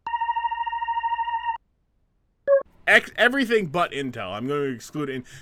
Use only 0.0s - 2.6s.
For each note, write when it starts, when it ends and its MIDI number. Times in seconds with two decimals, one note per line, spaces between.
0.07 1.56 82
2.48 2.61 73